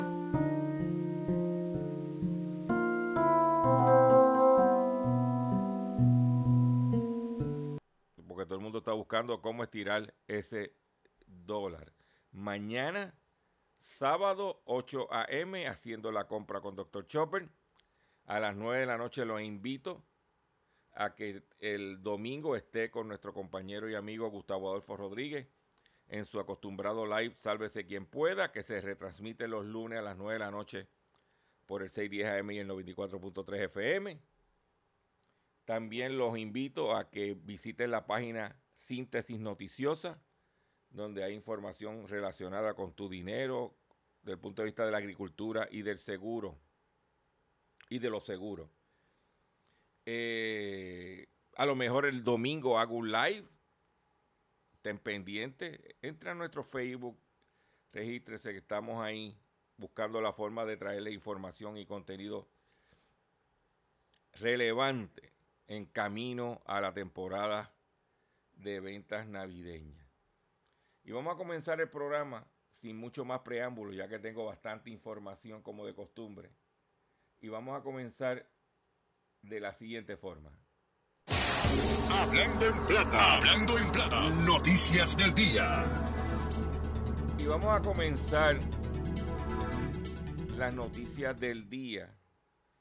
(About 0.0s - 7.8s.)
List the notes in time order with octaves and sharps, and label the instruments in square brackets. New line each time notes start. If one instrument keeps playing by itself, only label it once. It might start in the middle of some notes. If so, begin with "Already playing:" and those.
Already playing: [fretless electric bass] F3 [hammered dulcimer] D4
[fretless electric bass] D3 [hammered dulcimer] D#4
[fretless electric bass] F3
F3
D3
F3
[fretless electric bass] A#3 [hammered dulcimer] F4
[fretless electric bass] D3 [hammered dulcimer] E4
[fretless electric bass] B2 [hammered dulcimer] C4
[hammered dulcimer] B3
C4
[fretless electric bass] A#3 [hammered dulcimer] C4
[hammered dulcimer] C4
[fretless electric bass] G3 [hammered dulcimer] B3
[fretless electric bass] B2
G3
B2
B2
A#3
D3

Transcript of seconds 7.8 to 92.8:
porque todo el mundo está buscando cómo estirar ese dólar. Mañana, sábado, 8 a.m., haciendo la compra con Dr. Chopper. A las 9 de la noche los invito a que el domingo esté con nuestro compañero y amigo Gustavo Adolfo Rodríguez en su acostumbrado live Sálvese quien pueda, que se retransmite los lunes a las 9 de la noche por el 610 AM y el 94.3 FM. También los invito a que visiten la página Síntesis Noticiosa, donde hay información relacionada con tu dinero, desde el punto de vista de la agricultura y del seguro, y de los seguros. Eh, a lo mejor el domingo hago un live, estén pendientes, entra a nuestro Facebook, regístrese que estamos ahí buscando la forma de traerle información y contenido relevante en camino a la temporada de ventas navideñas. Y vamos a comenzar el programa sin mucho más preámbulo, ya que tengo bastante información como de costumbre. Y vamos a comenzar de la siguiente forma. Hablando en plata, hablando en plata. Noticias del día. Y vamos a comenzar las noticias del día